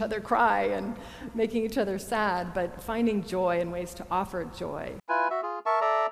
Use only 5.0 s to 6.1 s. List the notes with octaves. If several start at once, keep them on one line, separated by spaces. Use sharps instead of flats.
E4 F4 B4 G#5
F#4 E5
F4 G#4
A#4 E5 A5 C#6
A4 D5 E5 A#5